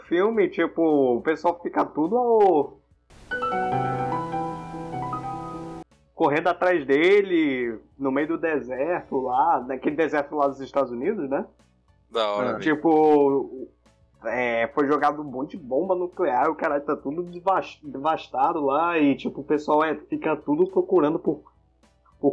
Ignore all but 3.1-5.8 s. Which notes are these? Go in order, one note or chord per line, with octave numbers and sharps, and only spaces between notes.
B3 F#6
E6
F#3 F#5
F#5
C3 G5
G5
B3
G5
E3 B5
E3 G5
E3
E3
C3 F#5
B5
E3 D#6
G5
E3
E3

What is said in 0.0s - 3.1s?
filme. Tipo, o pessoal fica tudo ao-